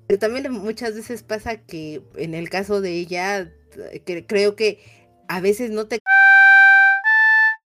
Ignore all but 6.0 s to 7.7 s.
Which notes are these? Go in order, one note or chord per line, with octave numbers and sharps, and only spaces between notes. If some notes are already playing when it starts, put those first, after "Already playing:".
G5
A5